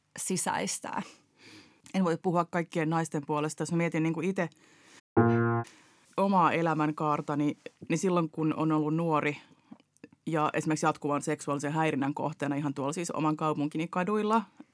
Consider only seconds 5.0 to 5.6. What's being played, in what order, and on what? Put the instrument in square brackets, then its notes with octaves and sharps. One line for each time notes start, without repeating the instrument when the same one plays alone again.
[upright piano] A#2